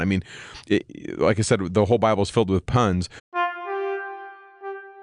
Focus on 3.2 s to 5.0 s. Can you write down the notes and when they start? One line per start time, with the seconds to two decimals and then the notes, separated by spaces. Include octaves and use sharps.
3.35 F4
3.67 G4
4.62 G4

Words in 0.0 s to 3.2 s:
I mean, it, like I said, the whole Bible is filled with puns.